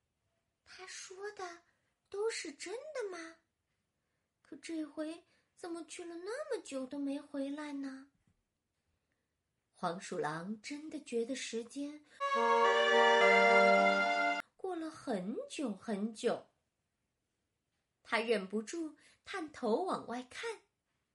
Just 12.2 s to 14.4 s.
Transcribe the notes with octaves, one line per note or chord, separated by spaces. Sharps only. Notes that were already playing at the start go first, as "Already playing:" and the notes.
Already playing: C#5
A#3
G4 D5
A#3
G3 F5
G3
D4 F5
D4